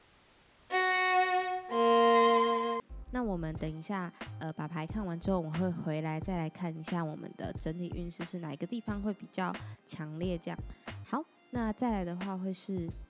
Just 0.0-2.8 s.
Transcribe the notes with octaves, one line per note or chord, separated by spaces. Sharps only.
F#4
A#3 C6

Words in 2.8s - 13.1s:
那我们等一下，呃，把牌看完之后，我会回来再来看一下我们的整体运势是哪一个地方会比较强烈。这样，好，那再来的话会是